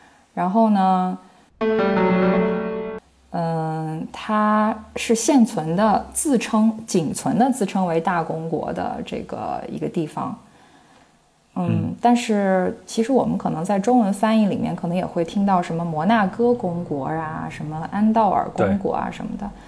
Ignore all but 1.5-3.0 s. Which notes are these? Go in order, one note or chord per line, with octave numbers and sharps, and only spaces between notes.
A3
G3
F#3
F#3
G3
A3